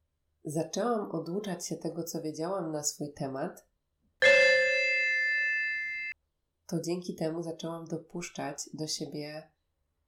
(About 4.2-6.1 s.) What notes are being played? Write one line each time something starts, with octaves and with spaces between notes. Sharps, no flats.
C5 C#5 A6 C7 E7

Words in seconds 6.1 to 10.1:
to dzięki temu zaczęłam dopuszczać do siebie